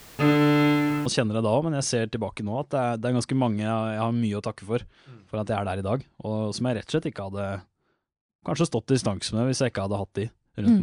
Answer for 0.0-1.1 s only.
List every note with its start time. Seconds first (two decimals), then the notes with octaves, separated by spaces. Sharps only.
0.18 D3